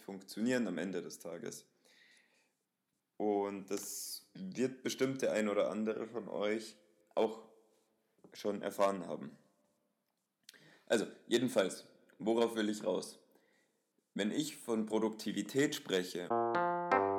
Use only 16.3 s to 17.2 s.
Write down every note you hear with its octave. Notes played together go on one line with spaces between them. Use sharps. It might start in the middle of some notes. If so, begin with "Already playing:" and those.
Already playing: A#2
F3
G2 C4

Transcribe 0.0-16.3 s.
funktionieren am Ende des Tages. Und das wird bestimmt der ein oder andere von euch auch schon erfahren haben. Also, jedenfalls, worauf will ich raus? Wenn ich von Produktivität spreche